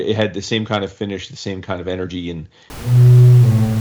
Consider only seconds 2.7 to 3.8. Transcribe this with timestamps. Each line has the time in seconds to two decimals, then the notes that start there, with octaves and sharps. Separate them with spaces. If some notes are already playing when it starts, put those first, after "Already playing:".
2.84 B2
3.44 A2